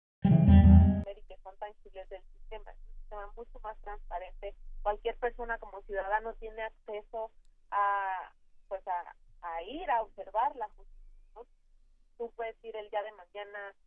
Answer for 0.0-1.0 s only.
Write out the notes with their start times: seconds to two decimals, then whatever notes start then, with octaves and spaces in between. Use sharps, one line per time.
0.25 G3
0.31 C#3 E3
0.47 E2 G3
0.63 E2 G3
0.80 G#3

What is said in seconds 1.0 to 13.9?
ver y que son tangibles del sistema. Es un sistema mucho más transparente. Cualquier persona como ciudadano tiene acceso a, pues a, a ir a observar la justicia. Tú puedes ir el día de mañana